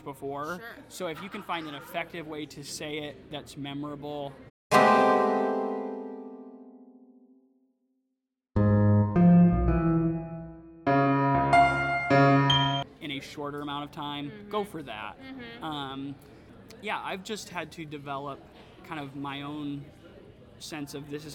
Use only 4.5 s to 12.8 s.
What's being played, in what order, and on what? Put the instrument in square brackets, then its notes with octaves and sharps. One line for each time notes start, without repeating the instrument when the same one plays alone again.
[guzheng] G#3 A3 B3 C4 G4
[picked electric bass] G#2
F3
B1
E3
[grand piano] C#3
C#2
F5
C#3
G7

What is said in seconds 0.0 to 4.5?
before. Sure. So if you can find an effective way to say it that's memorable